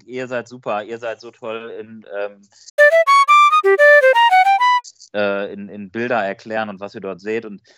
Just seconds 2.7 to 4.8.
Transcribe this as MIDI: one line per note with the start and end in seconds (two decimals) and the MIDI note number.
2.78 2.91 74
2.91 3.01 76
3.07 3.22 85
3.28 3.50 86
3.51 3.59 87
3.64 3.74 67
3.78 4.01 74
4.02 4.12 72
4.14 4.30 82
4.31 4.42 78
4.45 4.59 79
4.60 4.77 83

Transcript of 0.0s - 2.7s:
Ihr seid super. Ihr seid so toll in, ähm,